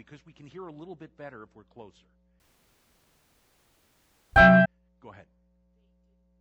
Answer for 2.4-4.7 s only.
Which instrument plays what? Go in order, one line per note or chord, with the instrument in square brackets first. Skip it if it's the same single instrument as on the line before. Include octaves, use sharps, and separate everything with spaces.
[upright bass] C3 F#3 [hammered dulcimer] E5 G5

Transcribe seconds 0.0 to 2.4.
because we can hear a little bit better if we're closer.